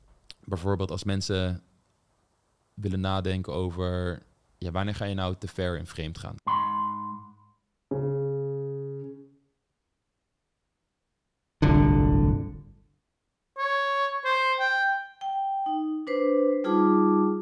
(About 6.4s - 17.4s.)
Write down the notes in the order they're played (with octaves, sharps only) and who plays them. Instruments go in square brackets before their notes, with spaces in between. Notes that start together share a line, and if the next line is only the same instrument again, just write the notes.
[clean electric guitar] G#2 B5 C6
[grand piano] C#3
[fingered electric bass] D1 G1 C2 D3
[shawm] C#5
C5
G5
[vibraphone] G5
D#4
D4 B4 C5
G3 D#4 F4 G#4 A5 D6